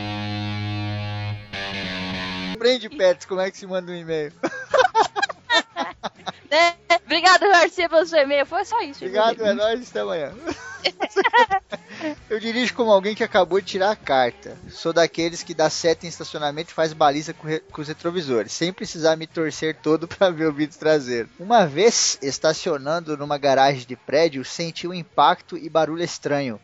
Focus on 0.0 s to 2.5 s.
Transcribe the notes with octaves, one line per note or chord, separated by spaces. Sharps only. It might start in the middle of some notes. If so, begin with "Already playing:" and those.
Already playing: G#2
G2
G2
F#2
F#2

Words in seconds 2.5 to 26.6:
Aprende, Pets, como é que se manda um e-mail. Né? Obrigado, Garcia, pelo seu e-mail. Foi só isso. Obrigado, é nóis, até amanhã. Eu dirijo como alguém que acabou de tirar a carta. Sou daqueles que dá seta em estacionamento e faz baliza com, re- com os retrovisores, sem precisar me torcer todo pra ver o vidro traseiro. Uma vez, estacionando numa garagem de prédio, senti um impacto e barulho estranho.